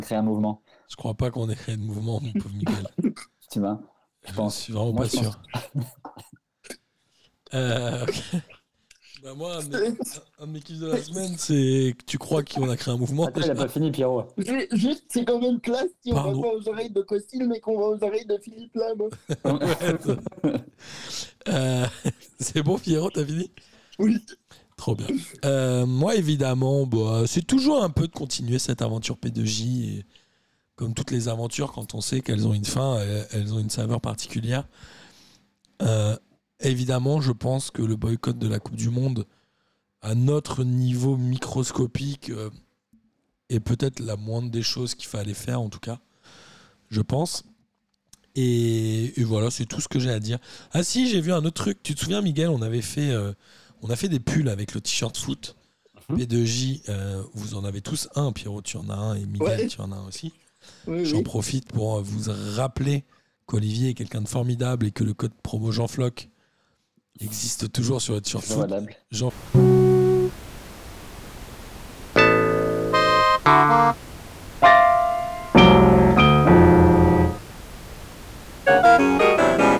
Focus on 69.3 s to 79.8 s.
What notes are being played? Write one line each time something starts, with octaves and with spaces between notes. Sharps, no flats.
C3 G3 C#4 F#4
A1 B3 A5
C5 D#5 C6
D3 E4 F#4
A#3
E5 F5 C6 D6 A6 A#6
F1 C2 F#3 D6 D7 G7
D2 D#6 D7 G7
E1 F2 D#4
D2 G#2 C#3 A#3 C#5 F#5
E2 E4 A#4 F5
F#2 C#3 C#4
G3 A3 F#4 G#4 A#4 D#5
E2 C3 F#3 D4 E4
B2 E3 F3 G3 G#3 C#4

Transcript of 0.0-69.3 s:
créer un mouvement. Je crois pas qu'on ait créé de mouvement, mon pauvre Miguel. Tu vois Je pense. suis vraiment Moi, pas sûr. Euh. Bah moi, un de, mes, un de mes kiffs de la semaine, c'est que tu crois qu'on a créé un mouvement. Attends, il a pas fini, Pierrot. Ju- Juste, c'est quand même classe si on Pardon. va pas aux oreilles de Costil, mais qu'on va aux oreilles de Philippe Lam. Euh, c'est bon, Pierrot, t'as fini? Oui. Trop bien. Euh, moi, évidemment, bah, c'est toujours un peu de continuer cette aventure P2J. Et comme toutes les aventures, quand on sait qu'elles ont une fin, elles, elles ont une saveur particulière. Euh, évidemment, je pense que le boycott de la Coupe du Monde, à notre niveau microscopique, euh, est peut-être la moindre des choses qu'il fallait faire, en tout cas. Je pense. Et, et voilà, c'est tout ce que j'ai à dire. Ah si, j'ai vu un autre truc. Tu te souviens, Miguel, on avait fait, euh, on a fait des pulls avec le t-shirt foot. Mhm. P2J, euh, vous en avez tous un. Pierrot, tu en as un. Et Miguel, Ouais. tu en as un aussi. Oui, J'en oui. profite pour vous rappeler qu'Olivier est quelqu'un de formidable et que le code promo Jean Floc existe toujours sur foot. Valable. Jean